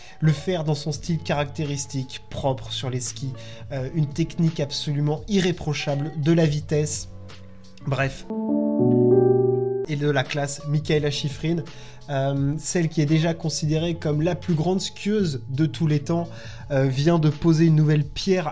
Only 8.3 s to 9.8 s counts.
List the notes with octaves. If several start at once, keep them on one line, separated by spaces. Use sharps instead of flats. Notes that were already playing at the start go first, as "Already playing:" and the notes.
Already playing: A3
D4
B2
G4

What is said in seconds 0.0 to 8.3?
le faire dans son style caractéristique, propre sur les skis, euh, une technique absolument irréprochable, de la vitesse. Bref,